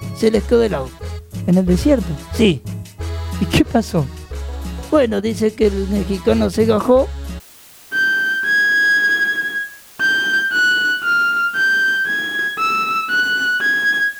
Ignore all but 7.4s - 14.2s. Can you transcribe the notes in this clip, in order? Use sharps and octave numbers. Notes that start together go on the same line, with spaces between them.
G6
G#6
G6
F#6
F6
G6
G#6
E6
F#6
G#6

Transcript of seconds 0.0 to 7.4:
se les quedó el auto. ¿En el desierto? Sí. ¿Y qué pasó? Bueno, dice que el mexicano se gajó